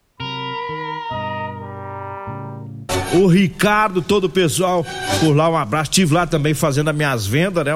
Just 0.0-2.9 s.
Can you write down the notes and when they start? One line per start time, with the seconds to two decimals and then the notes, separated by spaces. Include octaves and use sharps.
0.20 C3 F#3 A#4 B5
0.69 D#3
1.11 G2 B2 D#5
1.61 G3
2.27 A2 C#3 F#3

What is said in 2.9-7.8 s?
o Ricardo, todo o pessoal por lá, um abraço. Estive lá também fazendo as minhas vendas, né?